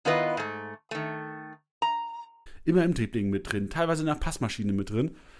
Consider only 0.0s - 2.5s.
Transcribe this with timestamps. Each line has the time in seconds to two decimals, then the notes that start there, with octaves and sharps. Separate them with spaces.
0.05 D#3 B3 E4 F4 B4 D#5
0.37 G#2 A3
0.91 D#3 A3
1.82 A#5